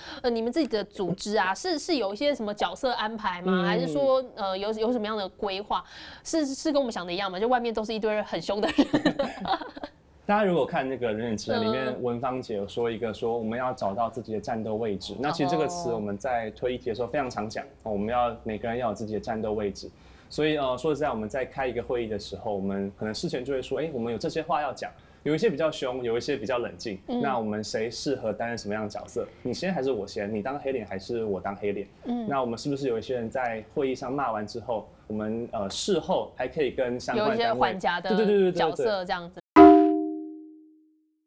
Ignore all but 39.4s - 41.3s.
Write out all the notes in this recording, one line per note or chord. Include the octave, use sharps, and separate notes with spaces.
D#4 G4 F5